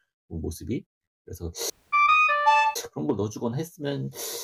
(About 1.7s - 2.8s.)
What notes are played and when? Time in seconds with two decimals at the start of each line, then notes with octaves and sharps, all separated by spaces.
1.93 D6
2.08 D#6
2.29 D5
2.46 A5